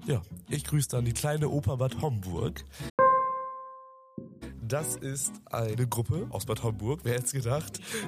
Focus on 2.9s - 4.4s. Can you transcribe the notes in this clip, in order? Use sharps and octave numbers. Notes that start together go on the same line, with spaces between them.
C5